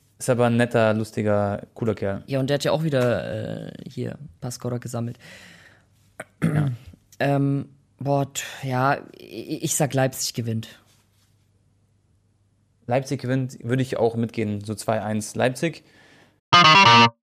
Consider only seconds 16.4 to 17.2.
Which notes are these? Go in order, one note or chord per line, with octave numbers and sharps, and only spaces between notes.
F3
D#3
G3
A#2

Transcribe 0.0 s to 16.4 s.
ist aber ein netter, lustiger, cooler Kerl. Ja, und der hat ja auch wieder äh, hier Pascora gesammelt. ähm, boah, ja, ich, ich sag Leipzig gewinnt. Leipzig gewinnt, würde ich auch mitgehen, so 2-1 Leipzig.